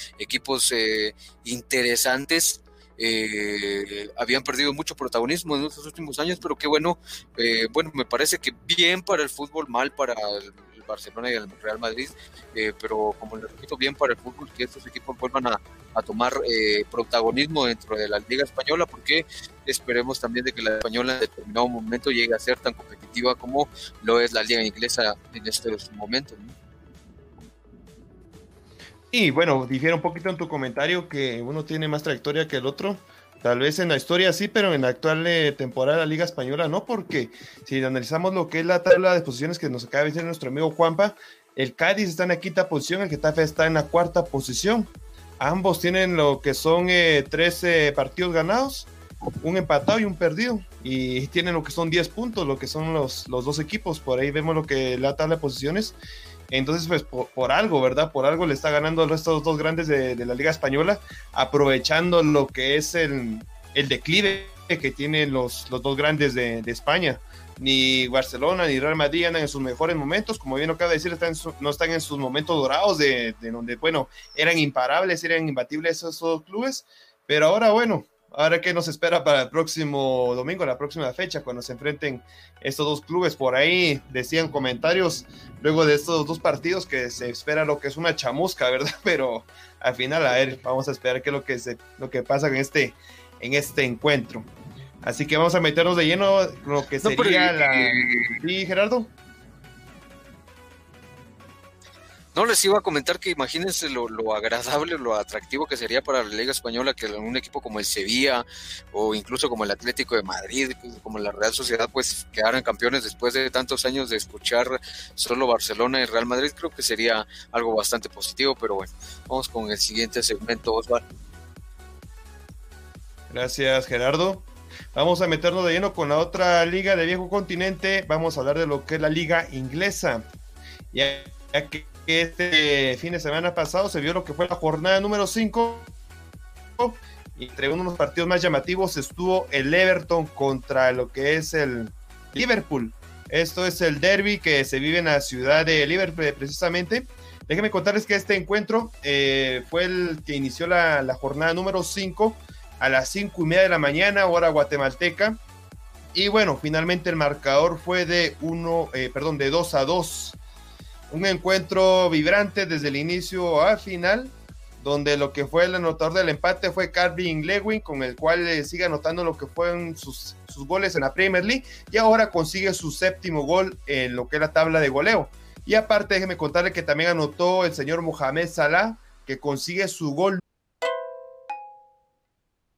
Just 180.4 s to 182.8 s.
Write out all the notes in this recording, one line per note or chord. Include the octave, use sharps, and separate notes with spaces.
B4 C5 E5 G7
G#5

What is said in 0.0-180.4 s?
equipos eh, interesantes, eh, habían perdido mucho protagonismo en estos últimos años, pero qué bueno, eh, bueno, me parece que bien para el fútbol, mal para el, Barcelona y el Real Madrid, eh, pero como les repito, bien para el fútbol que estos equipos vuelvan a, a tomar eh, protagonismo dentro de la Liga Española, porque esperemos también de que la Española en determinado momento llegue a ser tan competitiva como lo es la Liga Inglesa en estos momentos. ¿no? Y bueno, difiere un poquito en tu comentario que uno tiene más trayectoria que el otro. Tal vez en la historia sí, pero en la actual eh, temporada de la Liga Española no, porque si analizamos lo que es la tabla de posiciones que nos acaba de decir nuestro amigo Juanpa, el Cádiz está en la quinta posición, el Getafe está en la cuarta posición. Ambos tienen lo que son eh, 13 partidos ganados, un empatado y un perdido. Y tienen lo que son 10 puntos, lo que son los, los dos equipos. Por ahí vemos lo que la tabla de posiciones. Entonces, pues por, algo, ¿verdad? Por algo le está ganando a estos dos grandes de, la Liga Española, aprovechando lo que es el, declive que tienen los, los dos grandes de, España. Ni Barcelona ni Real Madrid andan en sus mejores momentos, como bien acaba de decir, no están en sus momentos dorados de, de, donde, bueno, eran imparables, eran imbatibles esos dos clubes, pero ahora, bueno, Ahora, ¿qué nos espera para el próximo domingo, la próxima fecha, cuando se enfrenten estos dos clubes? Por ahí decían comentarios luego de estos dos partidos que se espera lo que es una chamusca, ¿verdad? Pero al final, a ver, vamos a esperar qué es lo que, se, lo que pasa en este, en este encuentro. Así que vamos a meternos de lleno lo que sería no, pero, la. ¿Sí, Gerardo? No, les iba a comentar que imagínense lo, lo, agradable, lo atractivo que sería para la Liga Española que un equipo como el Sevilla o incluso como el Atlético de Madrid, como la Real Sociedad, pues quedaran campeones después de tantos años de escuchar solo Barcelona y Real Madrid. Creo que sería algo bastante positivo, pero bueno, vamos con el siguiente segmento, Osvaldo. Gracias, Gerardo. Vamos a meternos de lleno con la otra liga de viejo continente. Vamos a hablar de lo que es la liga inglesa. Que este fin de semana pasado se vio lo que fue la jornada número 5. Y entre uno de los partidos más llamativos estuvo el Everton contra lo que es el Liverpool. Esto es el derby que se vive en la ciudad de Liverpool precisamente. Déjenme contarles que este encuentro eh, fue el que inició la, jornada número 5 a las 5 y media de la mañana, hora guatemalteca. Y bueno, finalmente el marcador fue de uno, eh, perdón, de 2 a 2. Un encuentro vibrante desde el inicio al final, donde lo que fue el anotador del empate fue Calvin Lewin, con el cual eh, sigue anotando lo que fueron sus, sus goles en la Premier League y ahora consigue su séptimo gol en lo que es la tabla de goleo. Y aparte, déjeme contarle que también anotó el señor Mohamed Salah, que consigue su gol